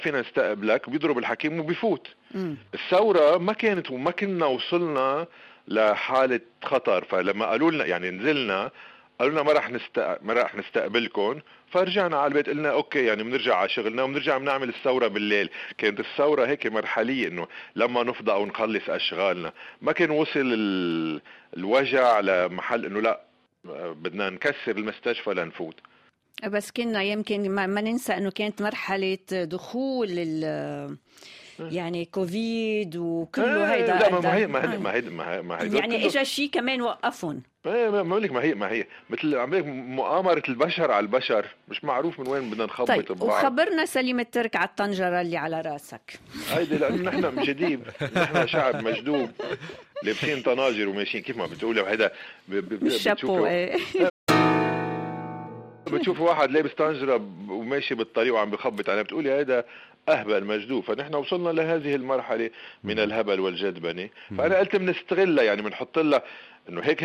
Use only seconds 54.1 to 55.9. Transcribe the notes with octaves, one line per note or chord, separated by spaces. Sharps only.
A#2 E3 A3 B3 D#4 F#4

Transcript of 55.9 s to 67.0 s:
بتشوفي واحد لابس طنجرة وماشي بالطريق وعم بخبط عليها بتقولي هذا أهبل مجدوب فنحن وصلنا لهذه المرحلة من الهبل والجدبنه فأنا قلت بنستغلها يعني بنحط لها إنه هيك